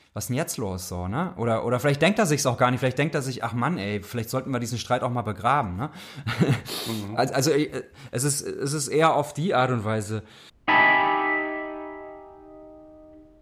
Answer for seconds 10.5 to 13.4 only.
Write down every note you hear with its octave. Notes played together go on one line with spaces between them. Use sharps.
D#4 G4 E5 G#5 A5 B5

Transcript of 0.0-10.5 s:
was ist denn jetzt los so, ne? Oder, oder vielleicht denkt er sich's auch gar nicht, vielleicht denkt er sich, ach Mann, ey, vielleicht sollten wir diesen Streit auch mal begraben, ne? Mhm. also, also es ist, es ist eher auf die Art und Weise,